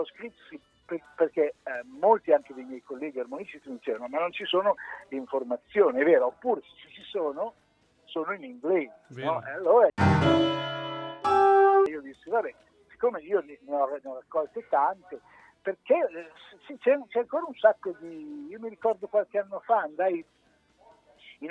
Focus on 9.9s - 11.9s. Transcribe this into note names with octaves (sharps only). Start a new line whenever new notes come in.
G2 C3 D#3
C#3 D4 E4
G4 G#5 D6 E6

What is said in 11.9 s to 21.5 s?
io dissi, vabbè, siccome io ne ho, ne ho raccolte tante, perché eh, sì, c'è, c'è, ancora un sacco di... Io mi ricordo qualche anno fa andai in